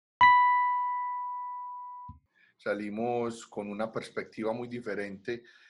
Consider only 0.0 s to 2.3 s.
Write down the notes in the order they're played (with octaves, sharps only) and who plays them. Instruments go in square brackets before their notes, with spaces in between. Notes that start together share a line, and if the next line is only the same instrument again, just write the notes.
[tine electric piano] B5 B6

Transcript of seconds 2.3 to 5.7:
Salimos con una perspectiva muy diferente